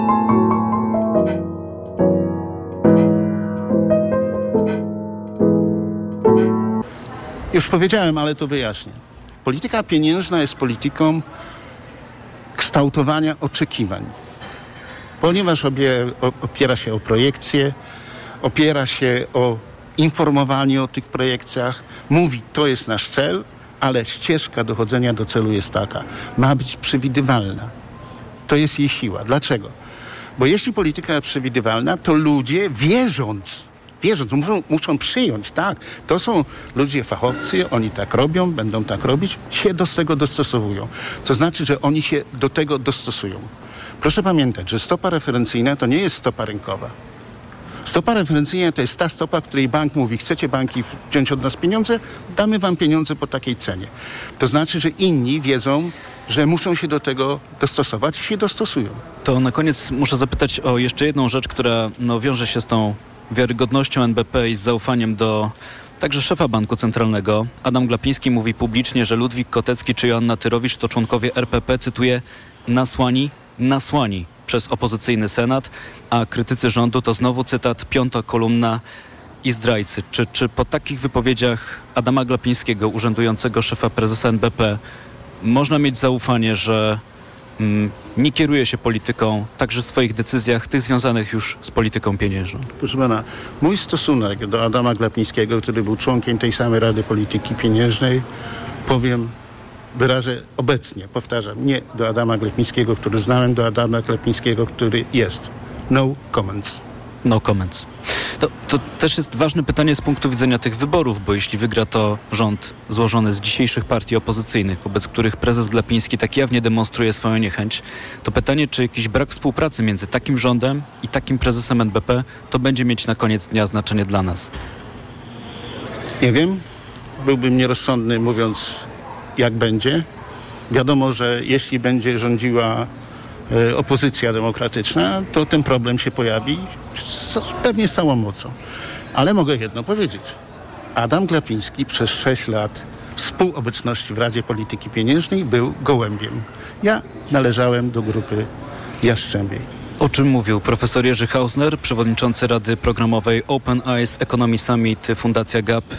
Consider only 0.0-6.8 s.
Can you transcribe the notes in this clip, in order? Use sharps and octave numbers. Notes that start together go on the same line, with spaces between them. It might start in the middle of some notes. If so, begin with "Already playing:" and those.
Already playing: A2 G#5 A5
C6
A2 F#3 C#6
C#6
C6
E5
F#2 E3 D#5
F#2 E3 C#5
G#2 E3
G#2 E3 C5
D#5
C5
C5
G#2 E3 A4
G#2 E3 G#4
A2 F#3 A4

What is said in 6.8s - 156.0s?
Już powiedziałem, ale to wyjaśnię. Polityka pieniężna jest polityką kształtowania oczekiwań. Ponieważ obie, opiera się o projekcje, opiera się o informowanie o tych projekcjach, mówi to jest nasz cel, ale ścieżka dochodzenia do celu jest taka. Ma być przewidywalna. To jest jej siła. Dlaczego? Bo jeśli polityka jest przewidywalna, to ludzie wierząc, wierząc, muszą, muszą przyjąć, tak, to są ludzie fachowcy, oni tak robią, będą tak robić, się do tego dostosowują. To znaczy, że oni się do tego dostosują. Proszę pamiętać, że stopa referencyjna to nie jest stopa rynkowa. Stopa referencyjna to jest ta stopa, której bank mówi, chcecie banki wziąć od nas pieniądze, damy wam pieniądze po takiej cenie. To znaczy, że inni wiedzą, że muszą się do tego dostosować i się dostosują. To na koniec muszę zapytać o jeszcze jedną rzecz, która no, wiąże się z tą wiarygodnością NBP i z zaufaniem do także szefa Banku Centralnego. Adam Glapiński mówi publicznie, że Ludwik Kotecki czy Joanna Tyrowicz to członkowie RPP, cytuję, nasłani, nasłani przez opozycyjny Senat, a krytycy rządu to znowu cytat, piąta kolumna i zdrajcy. Czy, czy po takich wypowiedziach Adama Glapińskiego, urzędującego szefa prezesa NBP, można mieć zaufanie, że mm, nie kieruje się polityką także w swoich decyzjach, tych związanych już z polityką pieniężną? Proszę pana, mój stosunek do Adama Glapińskiego, który był członkiem tej samej Rady Polityki Pieniężnej, powiem, wyrażę obecnie, powtarzam, nie do Adama Glapińskiego, który znałem, do Adama Glapińskiego, który jest. No comments. No comments. To, to też jest ważne pytanie z punktu widzenia tych wyborów, bo jeśli wygra to rząd złożony z dzisiejszych partii opozycyjnych, wobec których prezes Glapiński tak jawnie demonstruje swoją niechęć, to pytanie, czy jakiś brak współpracy między takim rządem i takim prezesem NBP, to będzie mieć na koniec dnia znaczenie dla nas. Nie wiem, byłbym nierozsądny mówiąc, jak będzie. Wiadomo, że jeśli będzie rządziła e, opozycja demokratyczna, to ten problem się pojawi pewnie z całą mocą. Ale mogę jedno powiedzieć. Adam Glapiński przez 6 lat współobecności w Radzie Polityki Pieniężnej był gołębiem. Ja należałem do grupy Jastrzębiej. O czym mówił profesor Jerzy Hausner, przewodniczący Rady Programowej Open Eyes Economy Summit Fundacja GAP,